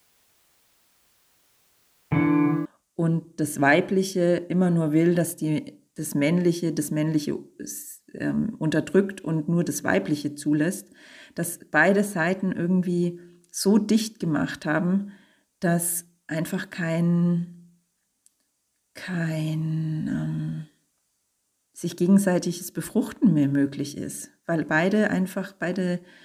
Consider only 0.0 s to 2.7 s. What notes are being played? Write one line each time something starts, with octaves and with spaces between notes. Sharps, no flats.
D3 E3 D4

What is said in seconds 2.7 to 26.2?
und das Weibliche immer nur will, dass die, das Männliche das Männliche ähm, unterdrückt und nur das Weibliche zulässt, dass beide Seiten irgendwie so dicht gemacht haben, dass einfach kein, kein ähm, sich gegenseitiges Befruchten mehr möglich ist, weil beide einfach, beide,